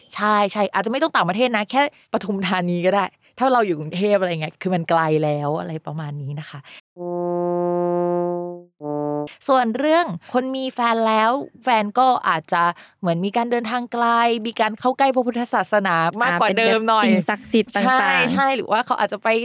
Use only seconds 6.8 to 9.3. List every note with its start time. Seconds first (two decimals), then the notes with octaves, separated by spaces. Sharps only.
6.99 F3
8.82 D3